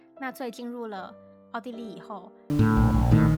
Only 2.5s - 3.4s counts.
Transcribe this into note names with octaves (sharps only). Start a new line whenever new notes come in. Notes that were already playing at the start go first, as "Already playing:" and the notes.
Already playing: D3
A2
A#1
A#1
A2 D#3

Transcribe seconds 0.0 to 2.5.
纳粹进入了奥地利以后，